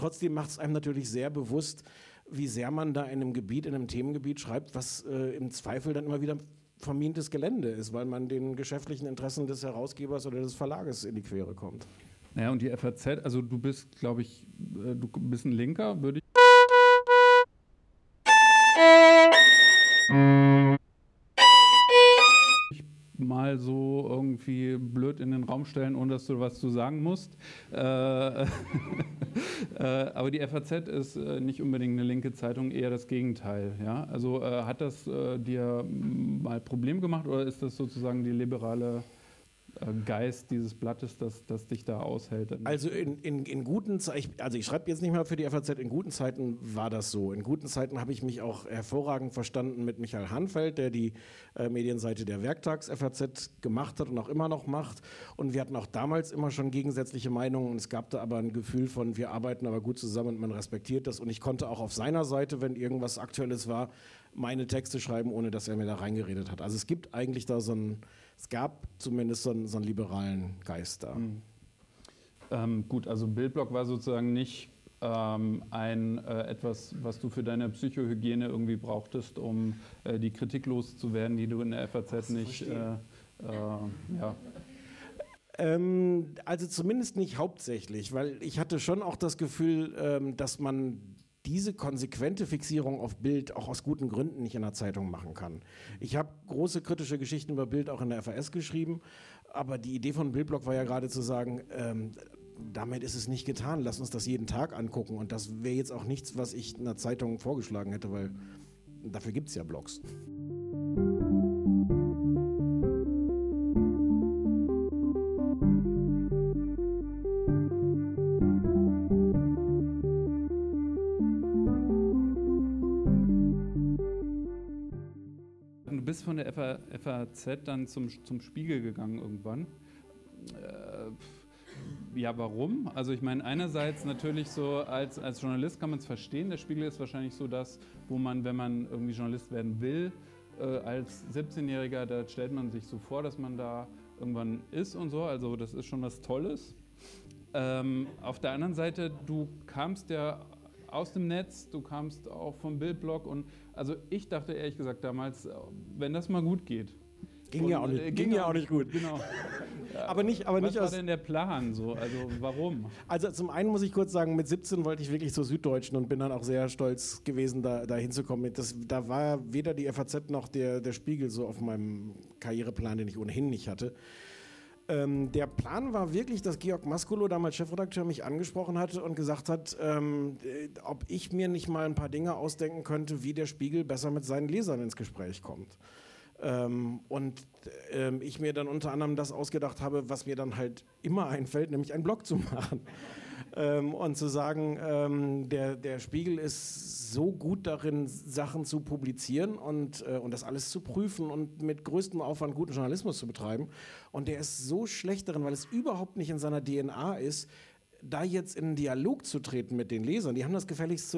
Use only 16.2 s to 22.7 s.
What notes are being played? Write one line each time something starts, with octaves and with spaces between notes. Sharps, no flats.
B4
B4
B4
A5
E4
A#6
C#3
B5
B4
D#6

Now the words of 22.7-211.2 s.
ich mal so irgendwie blöd in den Raum stellen, ohne dass du was zu sagen musst. Äh, äh, aber die FAZ ist äh, nicht unbedingt eine linke Zeitung, eher das Gegenteil. Also hat das dir mal Problem gemacht oder ist das sozusagen die liberale Geist dieses Blattes, das, das dich da aushält? Also in, in, in guten Zeiten, also ich schreibe jetzt nicht mal für die FAZ, in guten Zeiten war das so. In guten Zeiten habe ich mich auch hervorragend verstanden mit Michael Hanfeld, der die äh, Medienseite der Werktags-FAZ gemacht hat und auch immer noch macht. Und wir hatten auch damals immer schon gegensätzliche Meinungen und es gab da aber ein Gefühl von, wir arbeiten aber gut zusammen und man respektiert das. Und ich konnte auch auf seiner Seite, wenn irgendwas Aktuelles war, meine Texte schreiben, ohne dass er mir da reingeredet hat. Also es gibt eigentlich da so ein es gab zumindest so einen, so einen liberalen Geist da. Mhm. Ähm, gut, also Bildblock war sozusagen nicht ähm, ein äh, etwas, was du für deine Psychohygiene irgendwie brauchtest, um äh, die Kritik loszuwerden, die du in der FAZ nicht. Äh, äh, ja. Ähm, also zumindest nicht hauptsächlich, weil ich hatte schon auch das Gefühl, ähm, dass man diese konsequente Fixierung auf Bild auch aus guten Gründen nicht in der Zeitung machen kann. Ich habe große kritische Geschichten über Bild auch in der FAS geschrieben, aber die Idee von Bildblock war ja gerade zu sagen, ähm, damit ist es nicht getan, lass uns das jeden Tag angucken und das wäre jetzt auch nichts, was ich einer Zeitung vorgeschlagen hätte, weil dafür gibt es ja Blogs. Der FAZ dann zum, zum Spiegel gegangen irgendwann. Äh, ja, warum? Also ich meine, einerseits natürlich so als, als Journalist kann man es verstehen. Der Spiegel ist wahrscheinlich so das, wo man, wenn man irgendwie Journalist werden will, äh, als 17-Jähriger, da stellt man sich so vor, dass man da irgendwann ist und so. Also das ist schon was Tolles. Ähm, auf der anderen Seite, du kamst ja aus dem Netz, du kamst auch vom Bildblog und also ich dachte ehrlich gesagt damals, wenn das mal gut geht, Ging ja auch nicht, äh, ging ja auch nicht gut. Genau. aber nicht, aber Was nicht war aus. denn der Plan so? Also warum? Also zum einen muss ich kurz sagen, mit 17 wollte ich wirklich zur Süddeutschen und bin dann auch sehr stolz gewesen, da, da hinzukommen. Das, da war weder die FAZ noch der, der Spiegel so auf meinem Karriereplan, den ich ohnehin nicht hatte. Ähm, der Plan war wirklich, dass Georg Maskulo, damals Chefredakteur, mich angesprochen hatte und gesagt hat, ähm, äh, ob ich mir nicht mal ein paar Dinge ausdenken könnte, wie der Spiegel besser mit seinen Lesern ins Gespräch kommt. Ähm, und ähm, ich mir dann unter anderem das ausgedacht habe, was mir dann halt immer einfällt, nämlich einen Blog zu machen. Ähm, und zu sagen, ähm, der, der Spiegel ist so gut darin, Sachen zu publizieren und, äh, und das alles zu prüfen und mit größtem Aufwand guten Journalismus zu betreiben. Und der ist so schlecht darin, weil es überhaupt nicht in seiner DNA ist, da jetzt in einen Dialog zu treten mit den Lesern, die haben das gefälligst zu